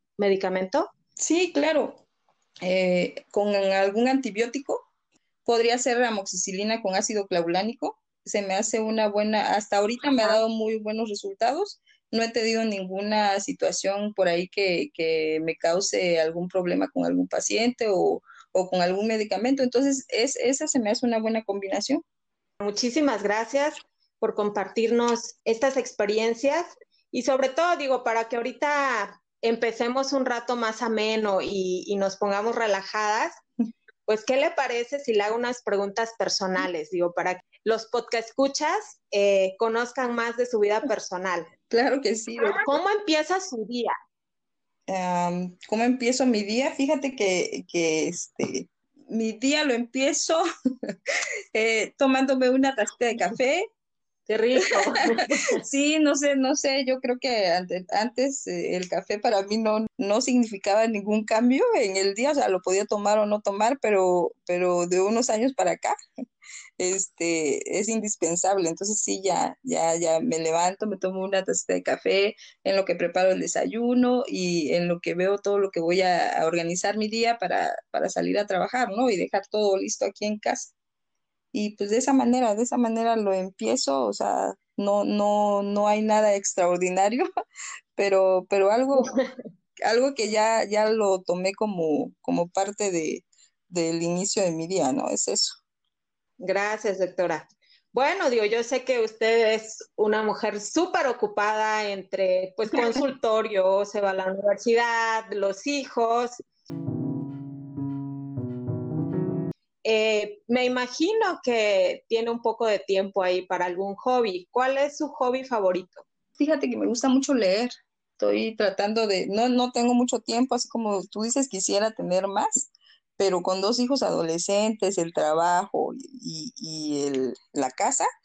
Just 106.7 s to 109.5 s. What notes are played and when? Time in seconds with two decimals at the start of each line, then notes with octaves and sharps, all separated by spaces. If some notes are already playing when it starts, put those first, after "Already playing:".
Already playing: C#3 E3
106.87 B2 D#3
107.02 C#3
107.77 C#3
108.37 B2
108.67 B2 D#3
108.90 D#3
108.97 C#3 E3
109.12 D#3 F#3
109.27 C#3 E3